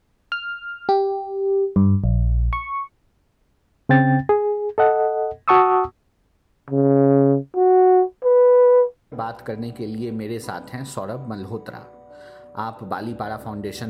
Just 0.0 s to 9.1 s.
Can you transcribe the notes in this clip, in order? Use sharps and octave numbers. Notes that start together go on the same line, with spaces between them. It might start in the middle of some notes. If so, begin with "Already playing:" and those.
F6
G4
G2
A#1
C#6
C#3 C4 G5 A6
G#4
A4 D#5 F#5
F#4 F#5 A5 C#6 D#6 E6
C#3
F#4
B4